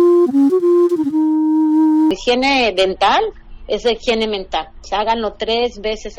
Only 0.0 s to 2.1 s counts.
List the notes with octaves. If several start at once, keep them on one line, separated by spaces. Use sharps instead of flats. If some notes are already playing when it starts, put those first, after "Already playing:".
Already playing: F4
B3
C#4
F#4
F4
F4
D#4
C#4
D#4